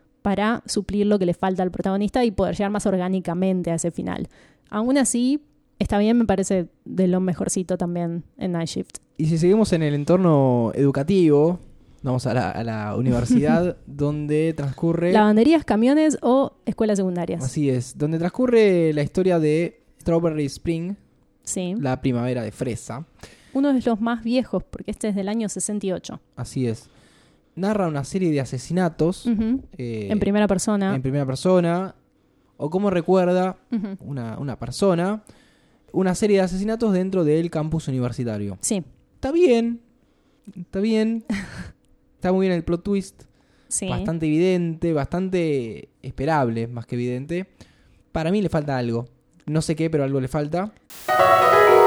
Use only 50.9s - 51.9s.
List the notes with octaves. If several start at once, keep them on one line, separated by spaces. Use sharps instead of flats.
D#5 F#5
C#5 E5
C#5 E5
B4 D#5
G#4 B4
F#4 A#4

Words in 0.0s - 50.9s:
para suplir lo que le falta al protagonista y poder llegar más orgánicamente a ese final. Aún así, está bien, me parece de lo mejorcito también en Night Shift. Y si seguimos en el entorno educativo, vamos a la, a la universidad donde transcurre... Lavanderías, camiones o escuelas secundarias. Así es, donde transcurre la historia de Strawberry Spring, Sí. la primavera de fresa. Uno de los más viejos, porque este es del año 68. Así es. Narra una serie de asesinatos eh, En primera persona. en primera persona, o como recuerda una, una persona, una serie de asesinatos dentro del campus universitario. Sí, Está bien, está bien, está muy bien el plot twist, sí. bastante evidente, bastante esperable, más que evidente. Para mí le falta algo. No sé qué, pero algo le falta.